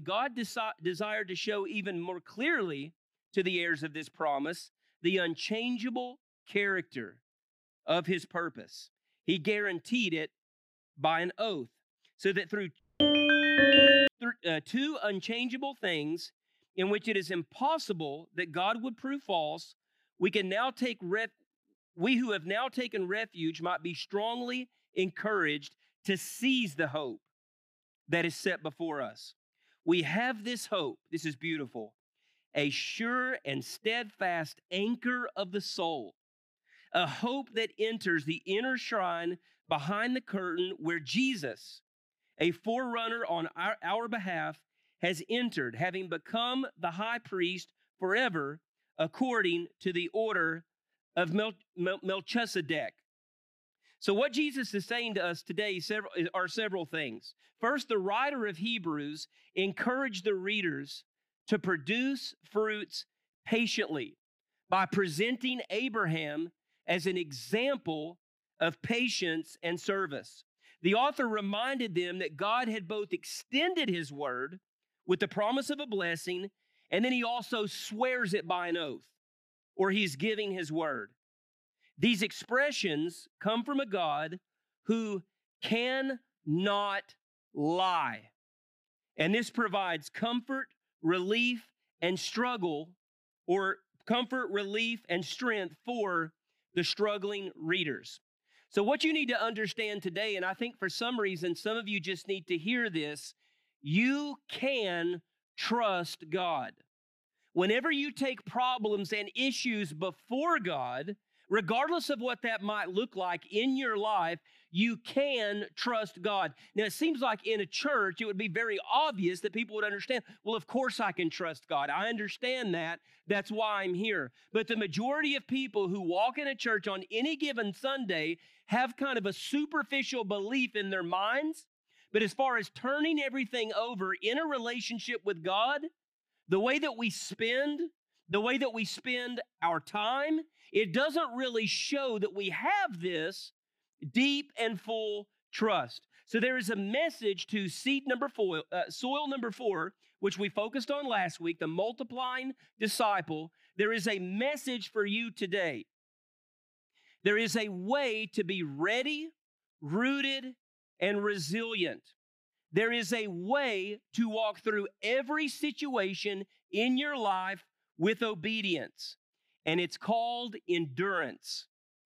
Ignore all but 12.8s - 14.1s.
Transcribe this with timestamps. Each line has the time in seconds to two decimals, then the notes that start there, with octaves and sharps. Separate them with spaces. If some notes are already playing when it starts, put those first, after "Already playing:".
13.00 D4 G7
13.15 D#7
13.29 G6
13.43 A#6
13.58 C#4 A6
13.72 C#4 F7
13.87 A6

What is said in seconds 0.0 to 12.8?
God desi- desired to show even more clearly to the heirs of this promise the unchangeable character of his purpose, he guaranteed it by an oath, so that through